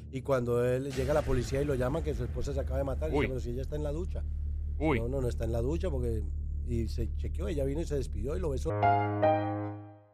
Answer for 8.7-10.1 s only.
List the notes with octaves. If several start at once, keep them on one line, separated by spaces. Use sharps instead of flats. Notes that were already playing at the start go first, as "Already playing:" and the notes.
Already playing: G#2
F5 G#5
D#5 G5